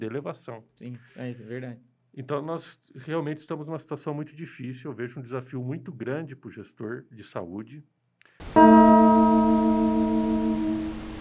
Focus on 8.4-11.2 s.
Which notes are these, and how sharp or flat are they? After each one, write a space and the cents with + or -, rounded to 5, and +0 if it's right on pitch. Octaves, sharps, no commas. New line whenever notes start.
A3 +15 D#4 +35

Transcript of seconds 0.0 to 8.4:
elevação. Sim, é verdade. Então, nós realmente estamos numa situação muito difícil. Eu vejo um desafio muito grande para o gestor de saúde,